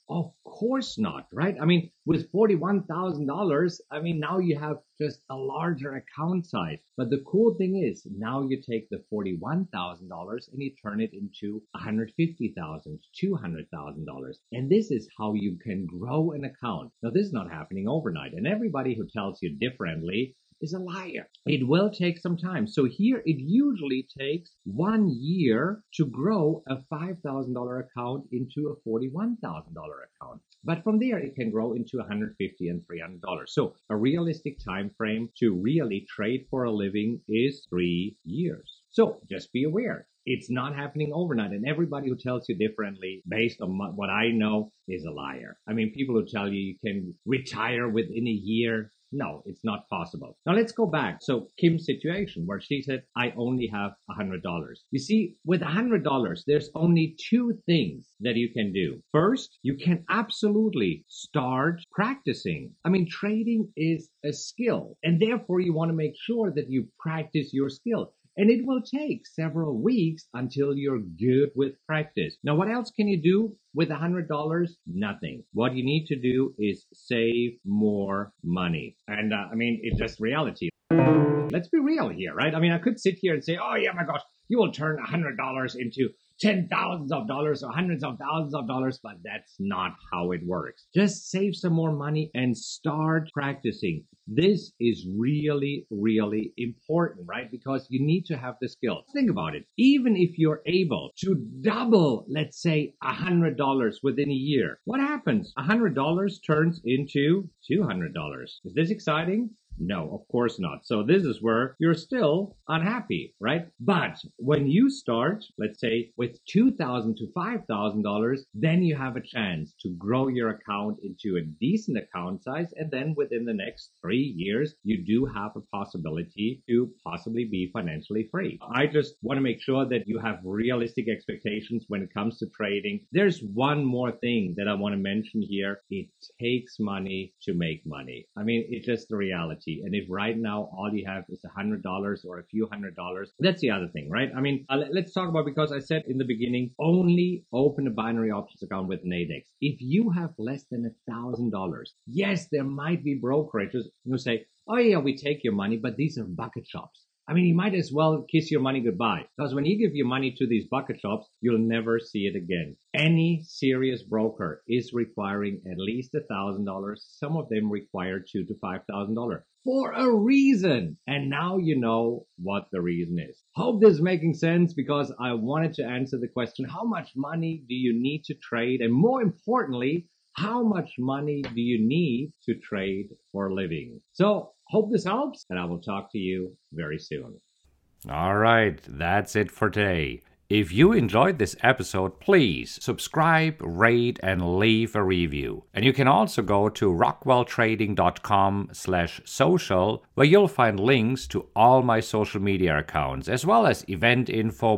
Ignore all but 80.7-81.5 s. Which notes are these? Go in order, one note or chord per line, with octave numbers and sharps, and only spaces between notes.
E3
C3
D#3
D3